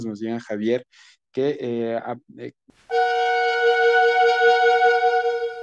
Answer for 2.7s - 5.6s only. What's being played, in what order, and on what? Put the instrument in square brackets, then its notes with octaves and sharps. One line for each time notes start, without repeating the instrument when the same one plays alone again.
[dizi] A#4 [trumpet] F#5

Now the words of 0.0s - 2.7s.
más bien a Javier que eh, eh,